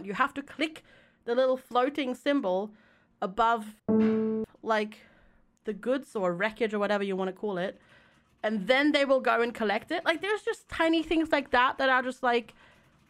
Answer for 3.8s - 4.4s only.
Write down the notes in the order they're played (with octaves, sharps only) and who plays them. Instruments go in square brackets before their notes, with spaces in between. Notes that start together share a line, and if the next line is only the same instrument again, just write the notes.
[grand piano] A3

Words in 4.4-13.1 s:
like the goods or wreckage or whatever you want to call it and then they will go and collect it. Like there's just tiny things like that that are just like